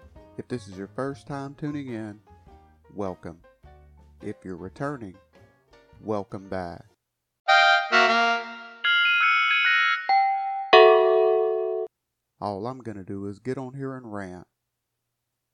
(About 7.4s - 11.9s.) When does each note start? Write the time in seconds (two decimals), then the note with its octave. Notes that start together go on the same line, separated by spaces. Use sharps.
7.48 D#5 F5 G5
7.92 A#3 F#4 E5
8.08 A#3
8.84 F6 G#6 C7 F7 F#7
9.05 D#7
9.21 E6 F#6 G#6 C#7
9.50 G#6 D#7
9.65 F#6 A#6
10.09 G5
10.73 F#4 A4 E5 F#5 C#6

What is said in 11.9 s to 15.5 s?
All I'm going to do is get on here and rant.